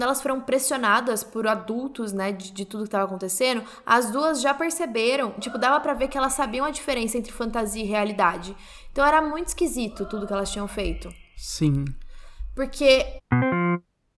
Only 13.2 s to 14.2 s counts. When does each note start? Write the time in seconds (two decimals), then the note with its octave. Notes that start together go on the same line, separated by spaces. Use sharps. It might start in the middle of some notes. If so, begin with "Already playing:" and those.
13.32 B2
13.42 C4
13.52 F3